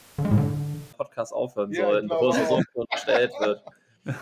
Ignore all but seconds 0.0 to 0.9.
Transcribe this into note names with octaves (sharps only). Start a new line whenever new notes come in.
D3
G#3
A2
D3